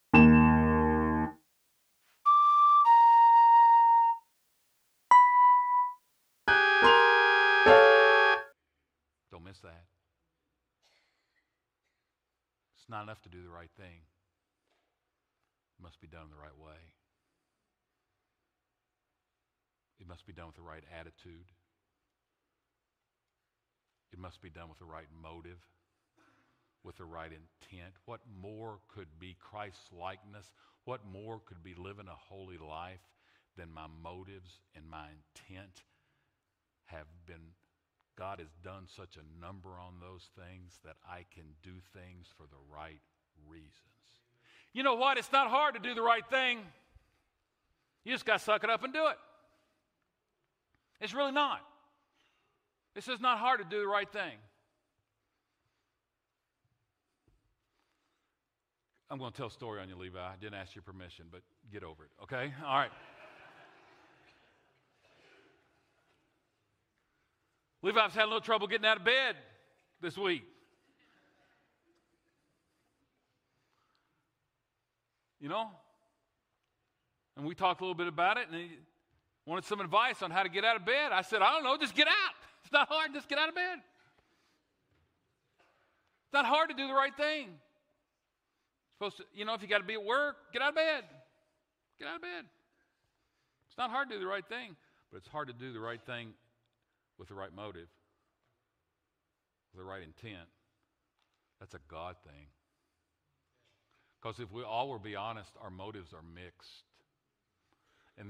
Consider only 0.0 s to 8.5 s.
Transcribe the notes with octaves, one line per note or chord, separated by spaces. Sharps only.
D#2 E7
D6
A#5
B5
G4 G#4 G#5 F#6
A#4 C6 F7
A4 C#5 F5